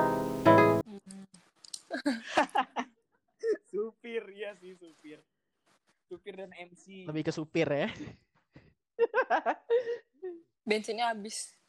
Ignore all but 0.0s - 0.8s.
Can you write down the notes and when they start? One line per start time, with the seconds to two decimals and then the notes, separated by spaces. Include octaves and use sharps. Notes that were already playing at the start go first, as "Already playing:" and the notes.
Already playing: C3 E3 G#3 D#4
0.45 A2 E3 G#3 E4
0.58 G#4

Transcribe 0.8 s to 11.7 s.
Hmm. supir ya sih supir. Supir dan MC Lebih ke supir ya. Bensinnya habis.